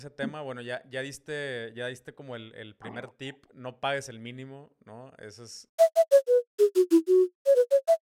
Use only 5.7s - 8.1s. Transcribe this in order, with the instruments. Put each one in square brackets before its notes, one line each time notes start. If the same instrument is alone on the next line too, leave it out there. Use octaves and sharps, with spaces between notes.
[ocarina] E5
E5
C#5
B4
G#4
F#4
E4
F#4
C#5
B4
C#5
E5